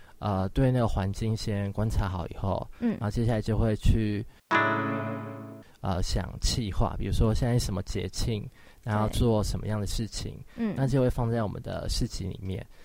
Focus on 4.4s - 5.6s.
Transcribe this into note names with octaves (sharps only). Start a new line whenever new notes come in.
A2 C#3 F#3 G#3 D4 E4